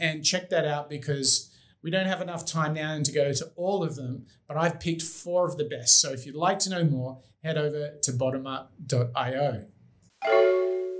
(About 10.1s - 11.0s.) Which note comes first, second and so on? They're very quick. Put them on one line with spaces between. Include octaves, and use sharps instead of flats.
G5 E5 A4 C#5 F#4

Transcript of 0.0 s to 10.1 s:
and check that out because we don't have enough time now to go to all of them, but I've picked four of the best. So if you'd like to know more, head over to bottomup.io.